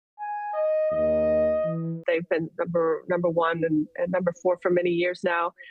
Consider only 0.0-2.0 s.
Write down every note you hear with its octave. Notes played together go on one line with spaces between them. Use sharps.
G#5
D#5
D#2 D#5
E3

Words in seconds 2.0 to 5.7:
They've been number number one and, and number four for many years now.